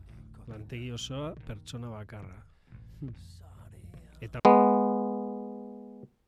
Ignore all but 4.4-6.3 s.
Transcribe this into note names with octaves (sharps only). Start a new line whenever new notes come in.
G#3 B3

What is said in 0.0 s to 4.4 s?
lantegi osoa, pertsona bakarra. Eta